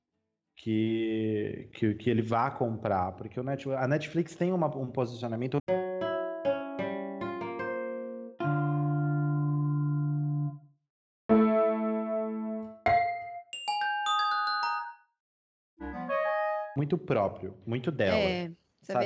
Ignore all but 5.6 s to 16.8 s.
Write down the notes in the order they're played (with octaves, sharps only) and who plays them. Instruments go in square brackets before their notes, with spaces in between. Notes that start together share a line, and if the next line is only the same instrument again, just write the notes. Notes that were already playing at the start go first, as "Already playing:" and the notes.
[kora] F#3
E4
C#4
G3
F4
A#3
C5
[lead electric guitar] D3 F4
[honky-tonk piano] A3 E4
[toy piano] F5 [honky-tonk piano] C7
[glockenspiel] F7
G#5
G6
D#6
G#6
F#6
F#6
A#5
[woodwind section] C2 D4 E4
F3 G3 B3
[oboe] C#5 [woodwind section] D#5
[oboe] G#5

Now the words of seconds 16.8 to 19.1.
muito próprio, muito dela É, é sabe?